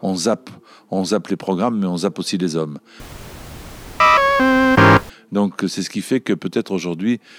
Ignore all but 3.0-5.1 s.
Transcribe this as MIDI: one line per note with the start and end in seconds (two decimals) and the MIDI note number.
4.00 4.17 75
4.00 4.17 83
4.00 4.17 86
4.00 4.17 88
4.17 4.39 73
4.39 4.75 60
4.77 4.97 44
4.77 4.97 52
4.77 4.97 61
4.77 4.97 67
4.77 4.97 70
4.77 4.97 72